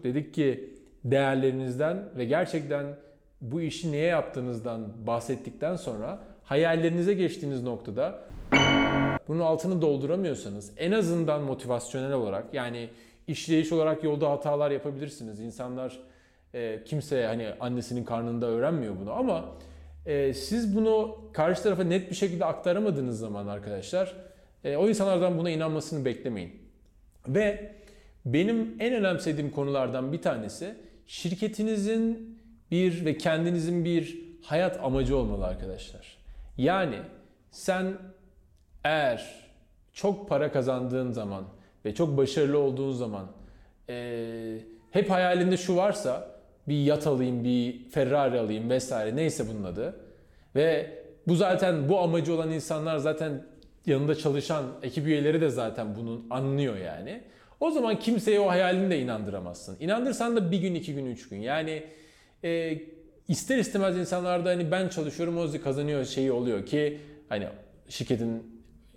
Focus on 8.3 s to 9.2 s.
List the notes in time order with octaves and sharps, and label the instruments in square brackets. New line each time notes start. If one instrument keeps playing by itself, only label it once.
[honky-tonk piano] F#1 C#7 F#7